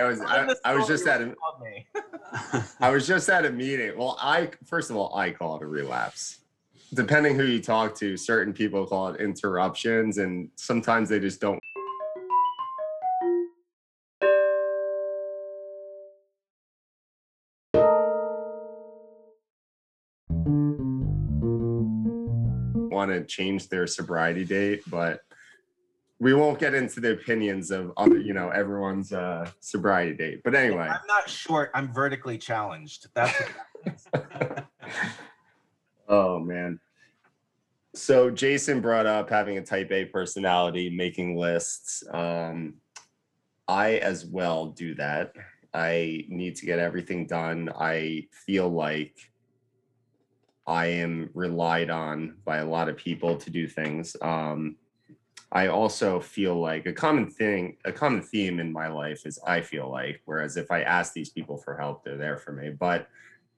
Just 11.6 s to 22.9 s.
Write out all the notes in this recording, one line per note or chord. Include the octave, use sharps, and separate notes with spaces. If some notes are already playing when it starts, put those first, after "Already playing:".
E7
G4
C6
D#5
F#4
B5
F#7
C6
D#5
F#5
F4
G4 D5
A4 A#4 D#5
E2
D3
C3
G1
D2
A#2
A#2
A2
A#3
A#2
B1
A#3